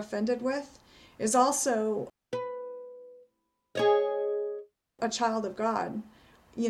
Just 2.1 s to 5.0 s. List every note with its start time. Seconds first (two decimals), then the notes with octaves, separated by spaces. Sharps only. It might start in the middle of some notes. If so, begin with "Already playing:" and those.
2.33 B4
3.75 G#4 C#5 D#5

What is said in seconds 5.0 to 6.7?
a child of God. You